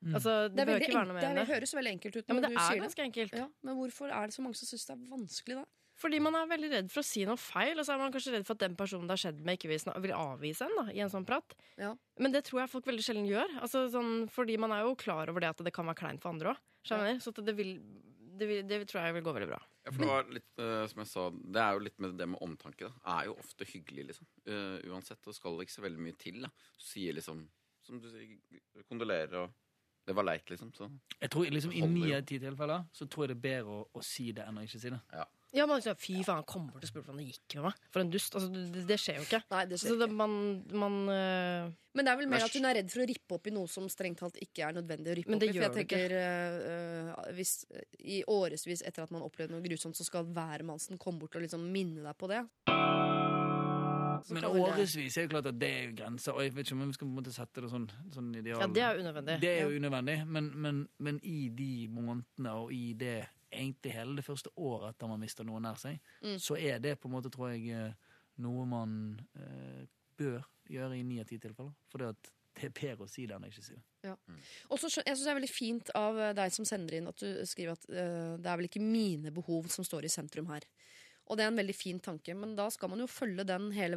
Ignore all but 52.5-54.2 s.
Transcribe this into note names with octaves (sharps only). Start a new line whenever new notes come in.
D3 F#3 C4 E4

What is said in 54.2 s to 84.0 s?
Så Men årevis er jo klart at det er grenser. Og jeg vet ikke om vi skal på en måte sette det sånn, sånn ideal. Ja, det er jo unødvendig. Det er jo unødvendig, men, men, men i de månedene og i det egentlig hele det første året etter man mister noe nær seg, Mm. så er det på en måte, tror jeg, eh, noe man eh, bør gjøre i ni av ti tilfeller. For det, at det er bedre å si det enn å ikke si det. Ja. Og så jeg synes det er veldig fint av eh, deg som sender inn at du skriver at uh, det er vel ikke mine behov som står i sentrum her. Og det er en veldig fin tanke, men da skal man jo følge den hele